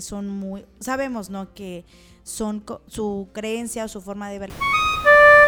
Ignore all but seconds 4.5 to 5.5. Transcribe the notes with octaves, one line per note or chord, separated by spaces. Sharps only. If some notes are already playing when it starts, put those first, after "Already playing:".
C#6
D#6
D5